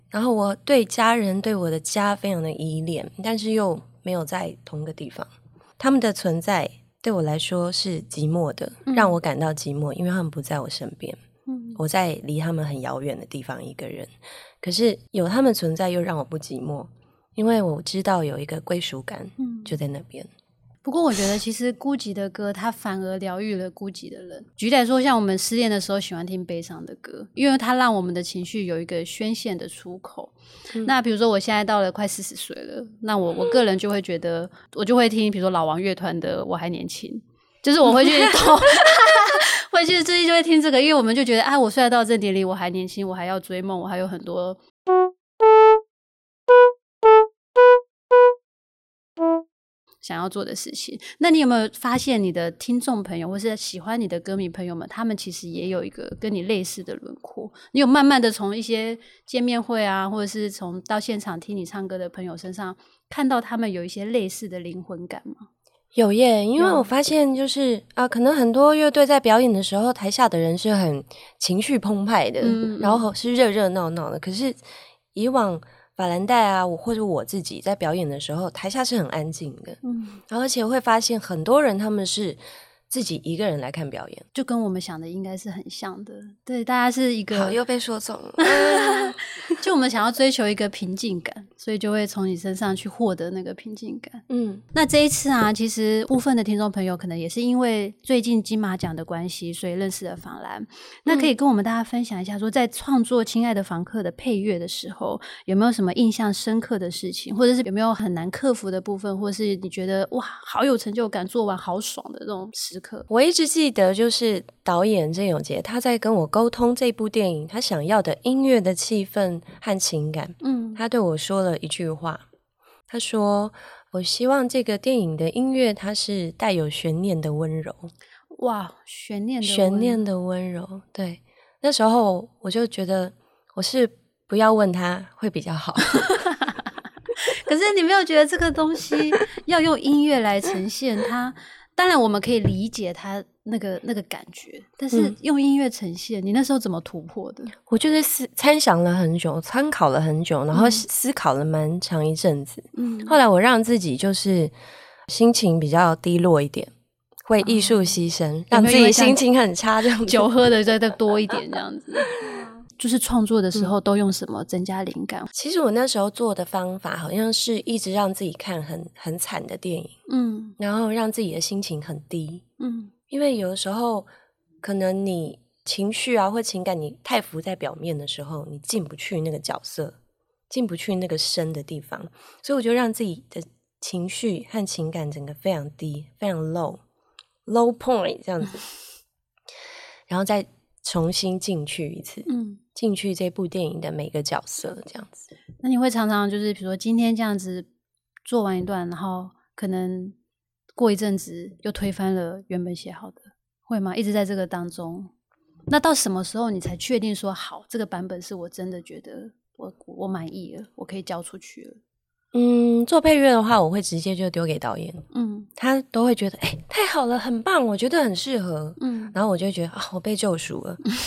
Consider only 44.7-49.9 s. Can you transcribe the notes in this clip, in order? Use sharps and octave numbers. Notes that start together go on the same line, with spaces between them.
F#4
A4
B4
A4
B4
B4
E4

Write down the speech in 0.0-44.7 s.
然后我对家人对我的家非常的依恋，但是又没有在同一个地方。他们的存在对我来说是寂寞的，让我感到寂寞，因为他们不在我身边。嗯，我在离他们很遥远的地方一个人。可是有他们存在，又让我不寂寞。因为我知道有一个归属感，就在那边。嗯。不过我觉得，其实孤寂的歌，它反而疗愈了孤寂的人。举例来说，像我们失恋的时候，喜欢听悲伤的歌，因为它让我们的情绪有一个宣泄的出口。嗯。那比如说，我现在到了快四十岁了，那我我个人就会觉得，我就会听，比如说老王乐团的《我还年轻》，就是我会去 投，会去最近就会听这个，因为我们就觉得，啊，我虽然到这年龄，我还年轻，我还要追梦，我还有很多。